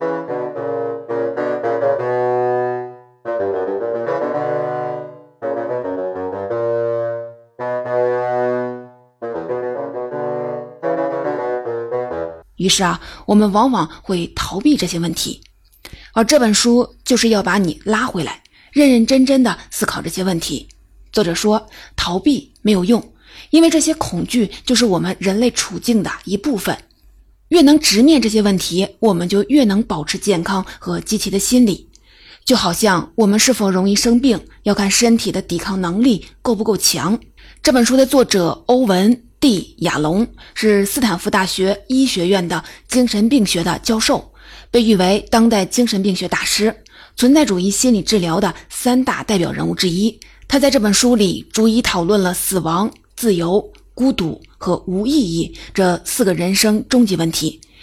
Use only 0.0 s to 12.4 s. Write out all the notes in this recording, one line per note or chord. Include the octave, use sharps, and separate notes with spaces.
C#3 E3
B2 D3
A#2 C#3
A#2 C#3
B2 D3
A#2 C#3
A#2 C#3
B2
A#2
G2
F#2
G2
A#2
A#2
C#3 E3
B2 D3
B2 D3
A#2 C#3
A#2 C#3
B2
F#2
F#2
F#2
G2
A#2
B2
B2
A#2
E2
B2
B2
A#2 C#3
B2
B2 D3
C#3 E3
C#3 E3
C#3 E3
B2 D3
B2
A#2
B2
E2